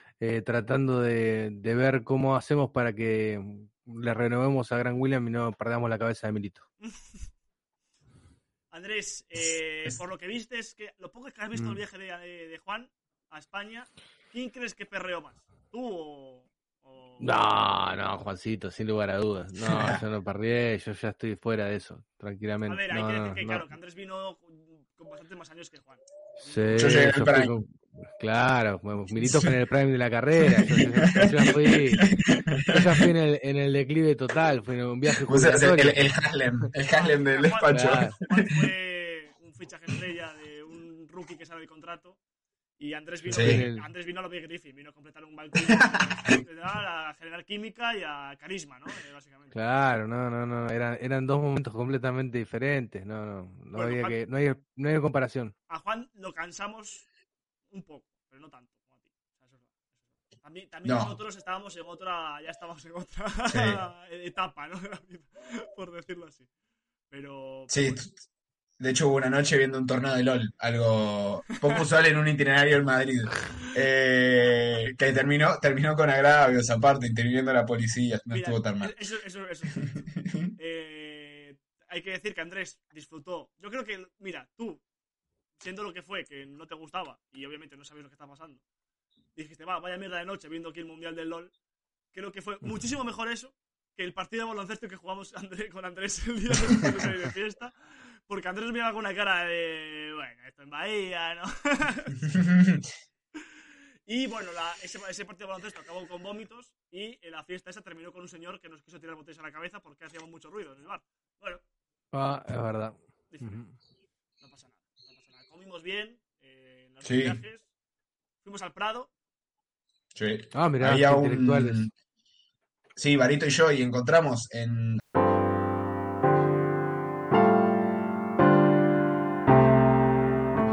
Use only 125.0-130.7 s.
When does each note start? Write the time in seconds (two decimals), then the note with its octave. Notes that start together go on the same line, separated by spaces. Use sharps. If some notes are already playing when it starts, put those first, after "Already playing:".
125.15 G2 F3 C4 A4
126.23 D3 F3 C4 G4
127.31 A2 G3 F4 A4 F5
128.39 D3 G3 D4 F4 C5
129.47 C2 C3 A3 C4 G4
130.55 A2 A3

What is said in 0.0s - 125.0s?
eh, tratando de, de ver cómo hacemos para que le renovemos a Gran William y no perdamos la cabeza de Milito. Andrés, eh, por lo que viste, es que lo poco que has visto Mm. el viaje de, de- de Juan a España, ¿quién crees que perreó más? ¿Tú o.? O- No, no, Juancito, sin lugar a dudas. No, yo no perdí, yo ya estoy fuera de eso, tranquilamente. A ver, hay No, que decir que, no. claro, que Andrés vino con, bastantes más años que Juan. Sí, Yo llegué al prime. con- Claro, bueno, Milito fue en el prime de la carrera. Yo, yo- yo ya fui, yo ya fui en el, en el declive total, fue en un viaje O sea, el, el Haslem, el Haslem del despacho. Claro. Juan fue un fichaje estrella de un rookie que sale del contrato. Y Andrés vino, Sí. Andrés vino a lo Big Griffin, vino a completar un balcón a generar química y a carisma, ¿no? Eh, básicamente. Claro, no, no, no, eran, eran dos momentos completamente diferentes, no, no, no Bueno, había Juan- que, no hay, no hay comparación. A Juan lo cansamos un poco, pero no tanto como a ti. Eso es verdad. También, también No. nosotros estábamos en otra, ya estábamos en otra Sí. etapa, ¿no? Por decirlo así. Pero, Sí, de hecho hubo una noche viendo un torneo de LOL, algo poco usual en un itinerario en Madrid, eh, que terminó, terminó con agravios aparte, interviniendo la policía, no Mira, estuvo tan mal. Eso, eso, eso. Eh, hay que decir que Andrés disfrutó. Yo creo que, mira, tú, siendo lo que fue, que no te gustaba y obviamente no sabías lo que estaba pasando, dijiste, va, vaya mierda de noche viendo aquí el Mundial del LOL. Creo que fue muchísimo mejor eso que el partido de baloncesto que jugamos André- con Andrés el día de de fiesta. Porque Andrés me iba con una cara de, bueno, esto en Bahía, ¿no? Y bueno, la- ese, ese partido de baloncesto acabó con vómitos y en la fiesta esa terminó con un señor que nos quiso tirar botellas a la cabeza porque hacíamos mucho ruido en el bar. Bueno, Ah, es verdad. Ujú. no pasa nada, no pasa nada. Comimos bien eh, en los Sí. viajes, fuimos al Prado. Sí. Ah, mirá, Había un... intelectuales. Sí, Barito y yo, y encontramos en...